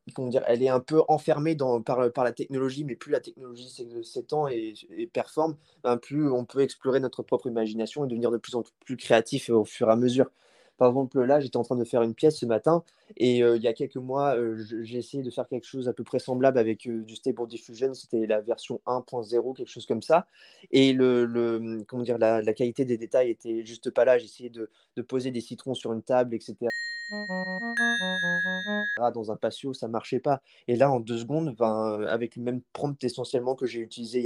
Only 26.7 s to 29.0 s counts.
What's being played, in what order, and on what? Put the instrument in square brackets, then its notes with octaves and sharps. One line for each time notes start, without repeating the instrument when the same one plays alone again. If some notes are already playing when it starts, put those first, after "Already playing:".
Already playing: [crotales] A#6
[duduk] G#3
F#3
F#3
A#3
[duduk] A#3 [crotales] G#6
[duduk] F#3
F3
F#3
G#3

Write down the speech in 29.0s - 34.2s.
dans un patio, ça marchait pas. Et là, en deux secondes, ben, avec le même prompt essentiellement que j'ai utilisé il